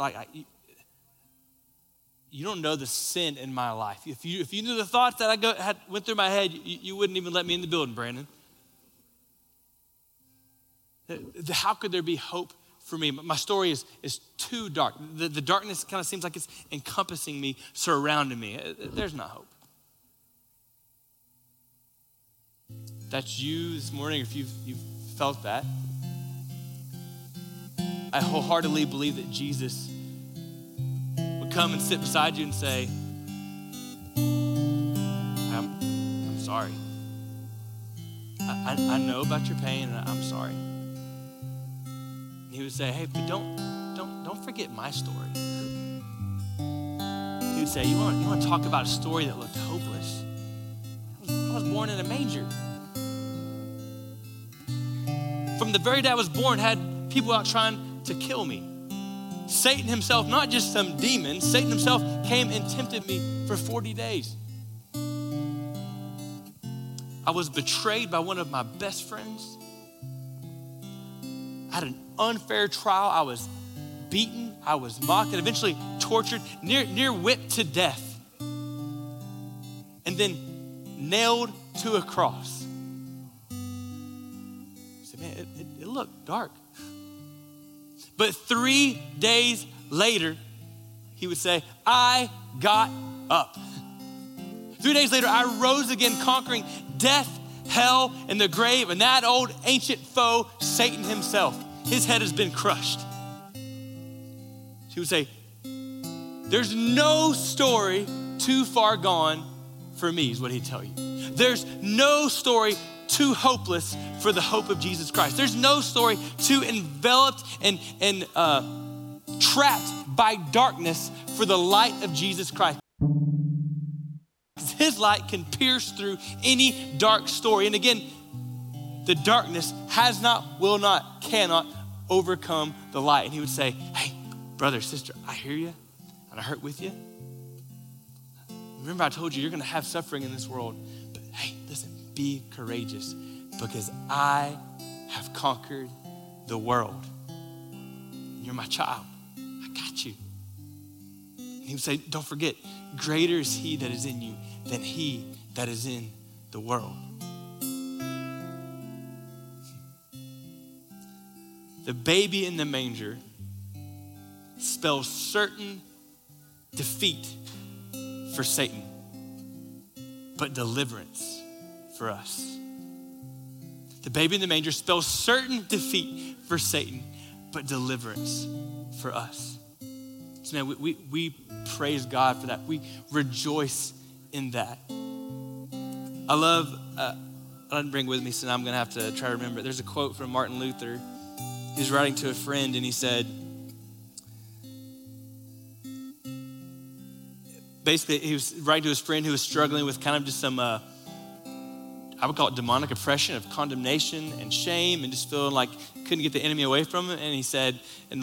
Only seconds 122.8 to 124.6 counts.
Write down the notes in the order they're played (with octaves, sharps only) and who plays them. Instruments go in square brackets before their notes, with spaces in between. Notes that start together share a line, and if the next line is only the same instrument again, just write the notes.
[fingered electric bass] D3 E3 C#4 D4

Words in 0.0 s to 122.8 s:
like, I, you, you, don't know the sin in my life. If you, if you knew the thoughts that I go, had, went through my head, you, you wouldn't even let me in the building, Brandon. How could there be hope for me. My story is, is too dark. The, the darkness kind of seems like it's encompassing me, surrounding me. Uh, there's no hope. That's you this morning, if you've, you've felt that. I wholeheartedly believe that Jesus would come and sit beside you and say, I'm, I'm sorry. I, I, I know about your pain and I'm sorry he would say, Hey, but don't, don't, don't forget my story. He would say, You want, you want to talk about a story that looked hopeless? I was, I was born in a manger. From the very day I was born, had people out trying to kill me. Satan himself, not just some demon, Satan himself came and tempted me for 40 days. I was betrayed by one of my best friends. Had an unfair trial. I was beaten, I was mocked, and eventually tortured, near, near whipped to death, and then nailed to a cross. I said, man, it, it, it looked dark. But three days later, he would say, I got up. Three days later, I rose again, conquering death, hell, and the grave, and that old ancient foe, Satan himself his head has been crushed. She would say, There's no story too far gone for me, is what he'd tell you. There's no story too hopeless for the hope of Jesus Christ. There's no story too enveloped and, and uh, trapped by darkness for the light of Jesus Christ,